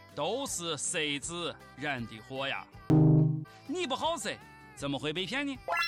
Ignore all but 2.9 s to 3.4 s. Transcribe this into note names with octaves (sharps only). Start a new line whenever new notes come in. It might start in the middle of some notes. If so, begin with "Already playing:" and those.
Already playing: C3 D#3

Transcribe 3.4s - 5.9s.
你不好色怎么会被骗呢？